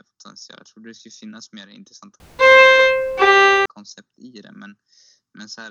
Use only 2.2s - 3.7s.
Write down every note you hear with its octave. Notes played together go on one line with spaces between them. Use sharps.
C5
G4